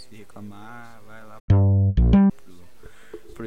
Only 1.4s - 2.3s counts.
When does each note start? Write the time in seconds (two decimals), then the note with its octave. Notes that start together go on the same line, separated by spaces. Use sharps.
1.50 G2
1.97 A#1
2.13 G3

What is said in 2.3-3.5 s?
pro, pro